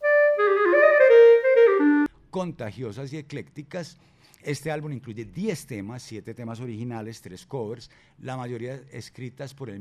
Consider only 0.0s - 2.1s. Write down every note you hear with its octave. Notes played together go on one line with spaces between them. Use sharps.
D5
G#4
G4
G#4
F4
D5
D#5
D5
C5
A#4
C5
A#4
G4
D4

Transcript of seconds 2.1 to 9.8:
contagiosas y eclécticas. Este álbum incluye 10 temas, 7 temas originales, 3 covers, la mayoría escritas por el